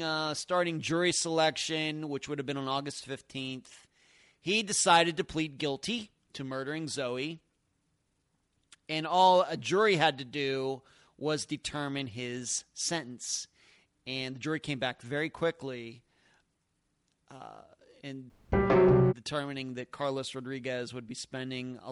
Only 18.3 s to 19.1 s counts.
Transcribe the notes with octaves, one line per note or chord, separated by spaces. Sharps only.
A#2 G3
C3 F#3
C3 G3